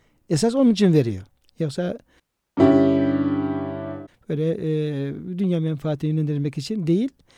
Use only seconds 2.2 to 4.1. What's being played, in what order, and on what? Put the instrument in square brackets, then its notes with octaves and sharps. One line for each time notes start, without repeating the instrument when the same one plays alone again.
[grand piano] G2 D3 C#4 E4 G4